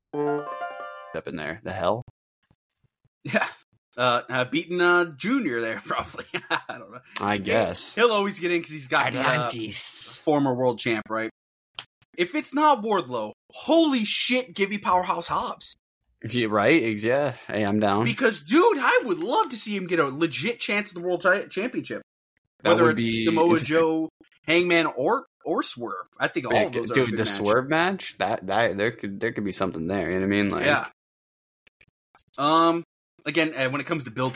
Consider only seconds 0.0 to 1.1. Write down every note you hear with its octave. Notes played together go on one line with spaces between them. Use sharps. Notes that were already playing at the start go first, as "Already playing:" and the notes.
D3 G5
F5
D5
C5
D5
F5
G5
D5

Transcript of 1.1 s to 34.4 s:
up in there? The hell? Yeah, uh, uh, beating uh, Junior there probably. I don't know. I guess. He'll always get in because he's got the uh, former world champ, right? If it's not Wardlow, holy shit, give me Powerhouse Hobbs. Yeah, right? Yeah. Hey, I'm down. Because, dude, I would love to see him get a legit chance at the world ti- championship. That Whether it's Samoa. Joe, Hangman, or or Swerve. I think all Yeah, of those dude, the match. swerve match that that there could there could be something there. You know what I mean? Like, Yeah. Um. Again, uh, when it comes to build